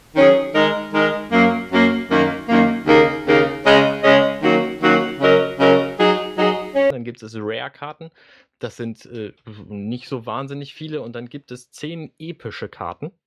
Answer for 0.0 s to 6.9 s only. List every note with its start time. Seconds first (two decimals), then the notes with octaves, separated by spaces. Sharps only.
0.15 D#3 F#3 C#4 G#4
0.54 D#3 G#3 D#4 A#4
0.93 D#3 G#3 D#4 A#4
1.31 F#2 F#3 A#3
1.71 F#2 F#3 A#3
2.09 F#2 D#3 A#3
2.48 F#2 D#3 A#3
2.87 D#2 C#3 A#3 D#4 A#4
3.26 D#2 C#3 A#3 D#4 A#4
3.65 C#3 G#3 C#4 G#4 D#5
4.03 C#3 G#3 C#4 G#4 D#5
4.43 D#3 F#3 A#3 C#4 F#4
4.81 D#3 F#3 A#3 C#4 F#4
5.20 C#3 F#3 C#4 A#4 D#5
5.59 C#3 F#3 C#4 A#4 D#5
5.98 F#3 D#4 G#4
6.36 F#3 D#4 G#4
6.75 C#4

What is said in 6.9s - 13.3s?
Dann gibt es Rare-Karten, das sind äh, nicht so wahnsinnig viele. Und dann gibt es zehn epische Karten.